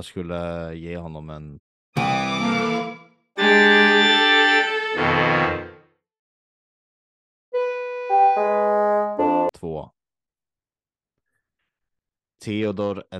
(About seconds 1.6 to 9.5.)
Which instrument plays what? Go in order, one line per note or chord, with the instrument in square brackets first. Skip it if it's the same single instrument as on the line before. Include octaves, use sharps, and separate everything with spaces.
[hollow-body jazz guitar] C2 [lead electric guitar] E3 [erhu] D6 [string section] D#6
[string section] A#3 A4 F5
[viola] G#3 [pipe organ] D4 G4 A6
[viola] A4
[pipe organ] F2 B2 D#3
[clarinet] B4
[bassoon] G4
G#3
[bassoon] F2 [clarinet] D4